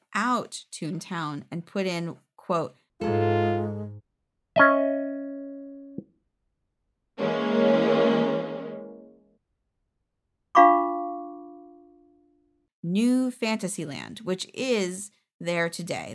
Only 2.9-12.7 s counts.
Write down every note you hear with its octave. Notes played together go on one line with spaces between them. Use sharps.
G#2 G#3 F4 G#4 A4
C#4 D#5 E5
E3 G#3 A#3 C#4
D4 F4 F5 B5 C#6 D6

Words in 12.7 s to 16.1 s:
New Fantasyland, which is there today.